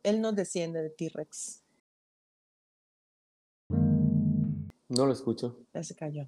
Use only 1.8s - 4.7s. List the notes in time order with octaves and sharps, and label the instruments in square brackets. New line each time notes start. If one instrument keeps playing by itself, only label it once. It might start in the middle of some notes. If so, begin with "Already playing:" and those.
[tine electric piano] F#2 D3 D#3 G#3 A#3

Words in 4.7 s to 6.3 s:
No lo escucho. Ya se cayó.